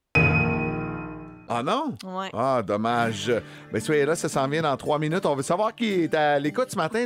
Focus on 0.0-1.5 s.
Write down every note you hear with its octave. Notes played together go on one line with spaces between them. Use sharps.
A#1 D#3 D#7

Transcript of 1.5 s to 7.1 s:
Ah non? Ouais. Ah, dommage. Mais soyez là, ça s'en vient dans trois minutes. On veut savoir qui est à l'écoute ce matin.